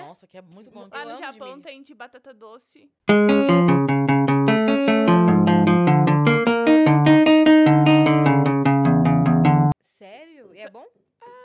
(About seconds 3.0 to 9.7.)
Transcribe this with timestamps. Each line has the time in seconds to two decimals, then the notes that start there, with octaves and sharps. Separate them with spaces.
3.09 G#3
3.29 C#4
3.49 F3
3.68 C#3
3.89 C#3
4.09 C#3
4.28 C#3
4.48 A3
4.68 C#4
4.88 A3
5.08 F3
5.28 G#2
5.47 F3
5.67 F3
5.87 D3
6.07 D3
6.27 A#3
6.47 A#3
6.67 D#4
6.86 D3
7.06 D#4
7.26 D#4
7.46 D#4
7.66 D3
7.86 D#4
8.06 D3
8.26 C#3
8.46 C#3
8.65 C#3
8.85 E2
9.05 C#3
9.26 E2
9.45 D3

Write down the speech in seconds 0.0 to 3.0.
Nossa, que é muito bom. Lá no de Japão milho. tem de batata doce.